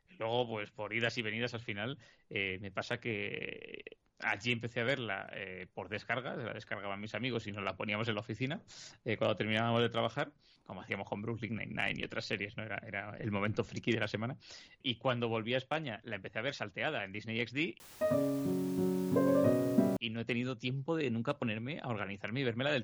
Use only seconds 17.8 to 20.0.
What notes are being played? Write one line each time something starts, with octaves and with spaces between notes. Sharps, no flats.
D#5
C#3 D5
F#3
F#3
C#3 C5
C#5
D5
B2 D#5
G3 E5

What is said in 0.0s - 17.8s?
Luego, pues por idas y venidas al final, me pasa que Allí empecé a verla eh, por descarga, la descargaban mis amigos y nos la poníamos en la oficina eh, cuando terminábamos de trabajar, como hacíamos con Brooklyn Nine-Nine y otras series, ¿no? Era, era, el momento friki de la semana. Y cuando volví a España la empecé a ver salteada en Disney XD